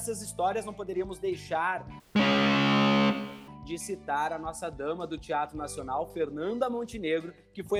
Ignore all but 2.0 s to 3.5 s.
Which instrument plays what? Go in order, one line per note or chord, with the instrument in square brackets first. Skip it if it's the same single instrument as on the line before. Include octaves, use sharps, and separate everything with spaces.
[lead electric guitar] G#3 C#4